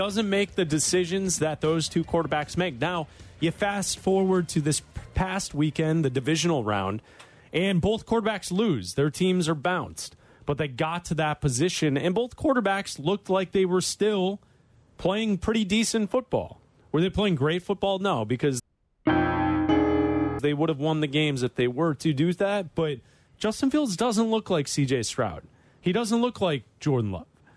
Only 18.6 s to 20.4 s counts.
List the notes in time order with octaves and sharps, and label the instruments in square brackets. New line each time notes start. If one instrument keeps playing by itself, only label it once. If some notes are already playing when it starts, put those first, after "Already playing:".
[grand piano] B1 F2 [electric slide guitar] D#4 G5
[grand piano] E1 G#4 F#7 [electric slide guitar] D4 D#4